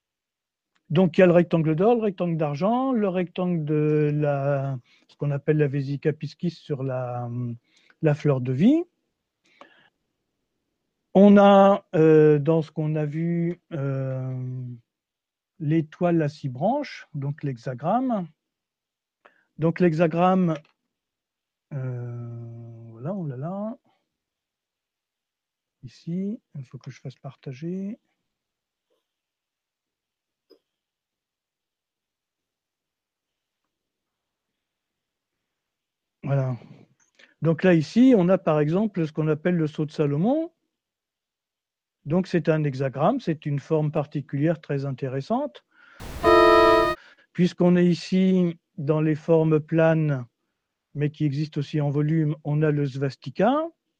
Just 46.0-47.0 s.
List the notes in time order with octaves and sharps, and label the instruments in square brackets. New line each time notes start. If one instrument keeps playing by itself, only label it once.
[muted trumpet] E4 [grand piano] F4 [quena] A4 [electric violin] D#5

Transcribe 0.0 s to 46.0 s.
donc, il y a le rectangle d'or, le rectangle d'argent, le rectangle de la, ce qu'on appelle la vésica piscis sur la, la fleur de vie. On a, euh, dans ce qu'on a vu, l'étoile à six branches, donc l'hexagramme. Donc l'hexagramme, voilà, on l'a là. Ici, il faut que je fasse partager. Voilà. Donc là, ici, on a par exemple ce qu'on appelle le saut de Salomon. Donc c'est un hexagramme, c'est une forme particulière très intéressante,